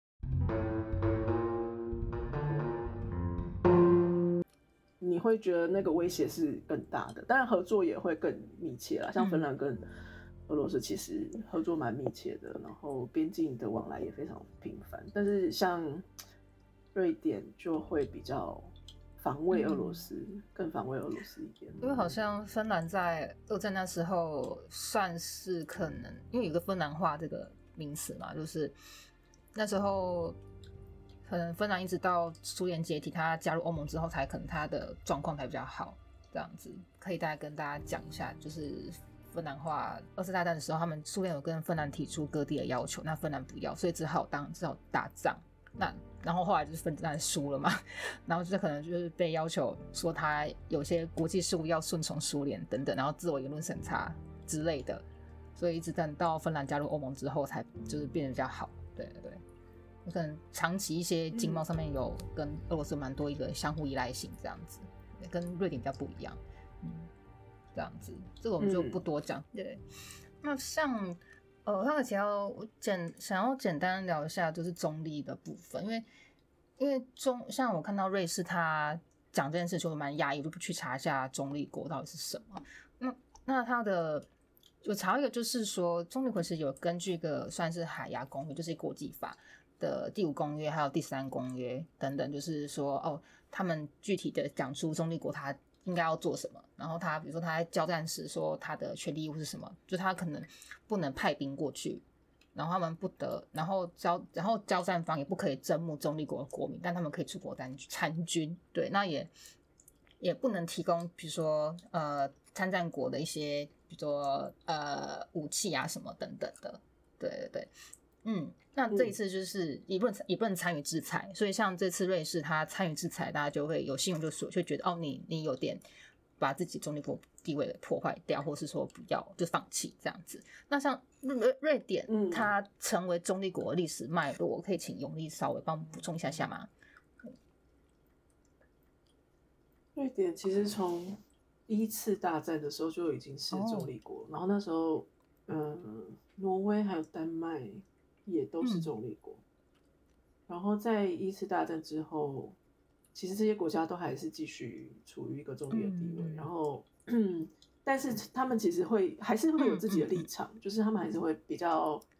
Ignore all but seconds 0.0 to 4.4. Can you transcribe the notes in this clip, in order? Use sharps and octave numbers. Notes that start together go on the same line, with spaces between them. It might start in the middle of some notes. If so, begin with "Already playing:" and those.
C3
F2
G2
A2
G2
A2
A#2
G2
A2
A#2
C3
D3
A2
A#2
G2
G2
F2
G2
F3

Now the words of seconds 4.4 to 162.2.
你会觉得那个威胁是更大的，当然合作也会更密切啦。像芬兰跟俄罗斯其实合作蛮密切的，然后边境的往来也非常频繁。但是像瑞典就会比较防卫俄罗斯，更防卫俄罗斯一点。因为好像芬兰在二战那时候算是可能，因为有个芬兰话这个名词嘛，就是那时候可能芬兰一直到苏联解体，他加入欧盟之后，才可能他的状况才比较好。这样子可以大概跟大家讲一下，就是芬兰话二次大战的时候，他们苏联有跟芬兰提出割地的要求，那芬兰不要，所以只好当只好打仗。那然后后来就是芬兰输了嘛，然后就是可能就是被要求说他有些国际事务要顺从苏联等等，然后自我言论审查之类的，所以一直等到芬兰加入欧盟之后，才就是变得比较好。对对对，有可能长期一些经贸上面有跟俄罗斯蛮多一个相互依赖性，这样子，跟瑞典比较不一样。嗯，这样子，这个我们就不多讲。对，那像呃，刚才提到我简想要简单聊一下，就是中立的部分，因为因为中像我看到瑞士他讲这件事，就蛮压抑，就不去查一下中立国到底是什么。那那他的我查一个，就是说中立国是有根据一个算是海牙公约，就是国际法的第五公约，还有第三公约等等，就是说哦，他们具体的讲出中立国他应该要做什么，然后他比如说他在交战时说他的权利义务是什么，就他可能不能派兵过去。然后他们不得，然后交，然后交战方也不可以征募中立国的国民，但他们可以出国参参军。对，那也也不能提供，比如说呃参战国的一些，比如说呃武器啊什么等等的。对对对，嗯，那这一次就是也不能也不能参与制裁，所以像这次瑞士他参与制裁，大家就会有信用就说，就觉得哦，你你有点。把自己中立国地位破坏掉，或是说不要就放弃这样子。那像瑞瑞典，它成为中立国历史脉络，可以请永利稍微帮我们补充一下下吗？瑞典其实从第一次大战的时候就已经是中立国，然后那时候，嗯，挪威还有丹麦也都是中立国，然后在一次大战之后。其实这些国家都还是继续处于一个中立的地位，然后，但是他们其实会还是会有自己的立场，就是他们还是会比较